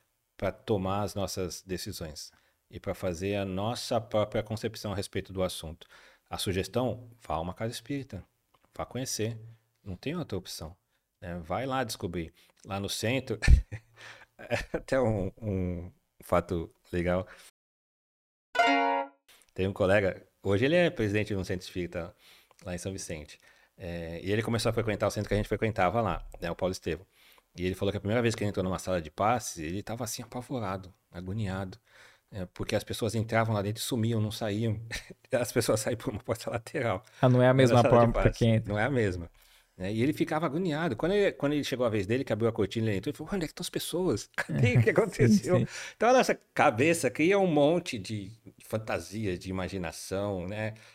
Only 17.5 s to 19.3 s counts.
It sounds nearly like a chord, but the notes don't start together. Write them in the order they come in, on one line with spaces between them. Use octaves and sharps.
B4 F5 A#4 C#4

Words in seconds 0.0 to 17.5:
para tomar as nossas decisões e para fazer a nossa própria concepção a respeito do assunto. A sugestão, vá a uma casa espírita, Vá conhecer. Não tem outra opção. Né? Vai lá descobrir. Lá no centro, até um, um fato legal.